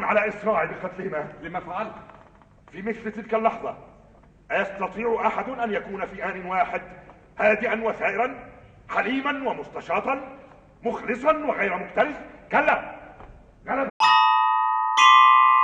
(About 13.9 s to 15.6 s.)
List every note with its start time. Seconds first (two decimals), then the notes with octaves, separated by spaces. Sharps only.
14.00 A5 B5 C#6 D#6 A#6
14.97 C6 D6 B6 C7 D#7 F7